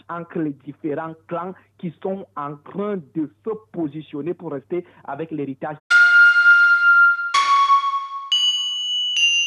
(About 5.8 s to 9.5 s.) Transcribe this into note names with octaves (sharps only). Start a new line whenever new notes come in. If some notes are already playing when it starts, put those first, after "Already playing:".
F6
C#6
F#7
F7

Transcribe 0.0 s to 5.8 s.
entre les différents clans qui sont en train de se positionner pour rester avec l'héritage